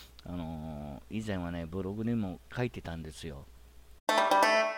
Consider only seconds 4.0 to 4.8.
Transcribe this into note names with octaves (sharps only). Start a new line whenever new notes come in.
A3
G3
G3
A3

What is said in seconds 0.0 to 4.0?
あのー、以前はね、ブログにも書いてたんですよ。